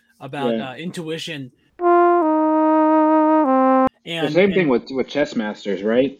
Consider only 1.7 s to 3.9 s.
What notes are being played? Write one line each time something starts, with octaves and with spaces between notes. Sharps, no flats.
F4
D#4
C4